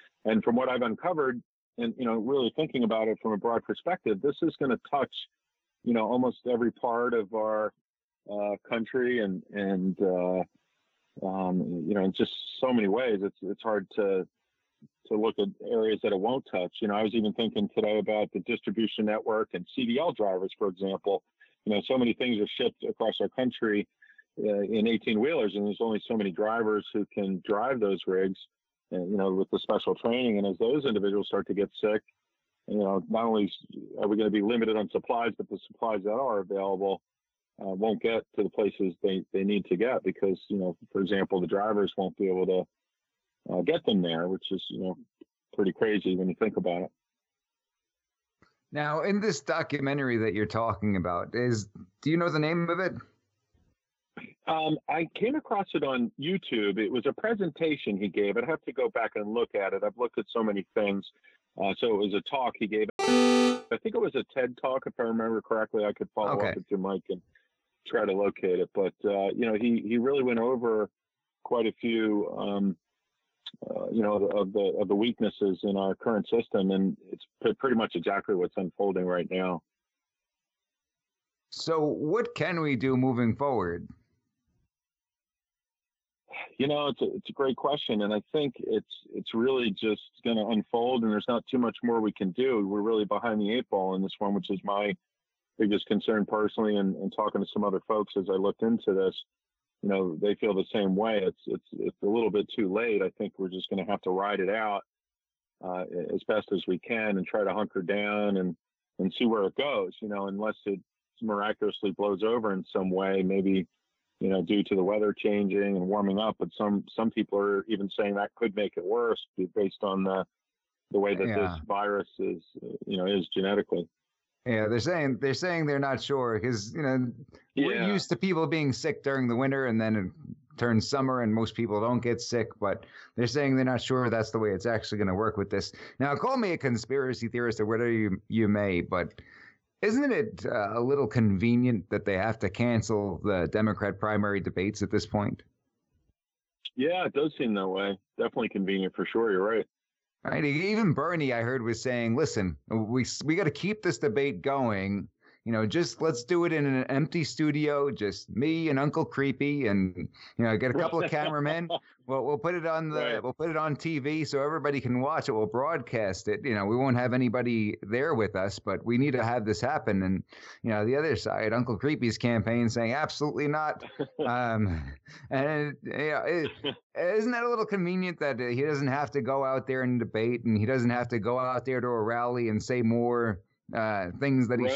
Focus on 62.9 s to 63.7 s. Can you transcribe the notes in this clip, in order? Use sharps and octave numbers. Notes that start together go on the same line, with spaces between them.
B3 G4 A4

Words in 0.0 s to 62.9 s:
And from what I've uncovered, and you know, really thinking about it from a broad perspective, this is going to touch, you know, almost every part of our uh, country, and and uh, um, you know, in just so many ways, it's it's hard to to look at areas that it won't touch. You know, I was even thinking today about the distribution network and CDL drivers, for example. You know, so many things are shipped across our country uh, in 18 wheelers, and there's only so many drivers who can drive those rigs. And, you know, with the special training, and as those individuals start to get sick, you know, not only are we going to be limited on supplies, but the supplies that are available uh, won't get to the places they, they need to get because, you know, for example, the drivers won't be able to uh, get them there, which is, you know, pretty crazy when you think about it. Now, in this documentary that you're talking about, is do you know the name of it? Um, I came across it on YouTube. It was a presentation he gave. I'd have to go back and look at it. I've looked at so many things. Uh, so it was a talk he gave.